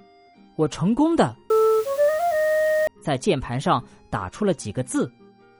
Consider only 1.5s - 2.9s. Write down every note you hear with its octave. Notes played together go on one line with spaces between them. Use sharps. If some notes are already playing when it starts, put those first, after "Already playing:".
Already playing: A4
C#5
D5
D#5
F5
D#5